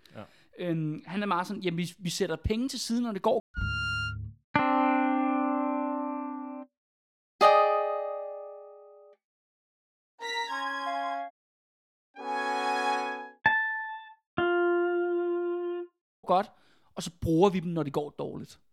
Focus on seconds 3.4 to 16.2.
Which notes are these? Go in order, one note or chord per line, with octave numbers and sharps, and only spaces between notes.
D2 G#2 F6
C4 D4
G#4 D5 D#5 G5
A#4 A#5 B6
C#4 G#5 C6 G#6
F5
B3 C#4 F#4 A4 G#5
A5
F4